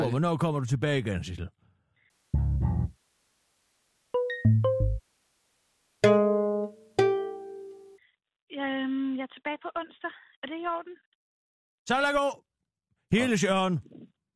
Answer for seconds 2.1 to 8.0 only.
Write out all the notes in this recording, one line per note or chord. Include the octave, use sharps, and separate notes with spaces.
C#2 G#2
B1 E2 G2 A#2
B4
A#6
A2
C5
G#1
G#3
G4